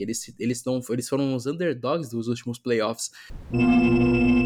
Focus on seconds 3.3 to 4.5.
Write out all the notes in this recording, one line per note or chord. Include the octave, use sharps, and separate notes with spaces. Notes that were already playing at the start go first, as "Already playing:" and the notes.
A#1 B2 A#3 B3 F4 E7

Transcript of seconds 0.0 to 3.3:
eles, eles, não, eles foram os underdogs dos últimos playoffs,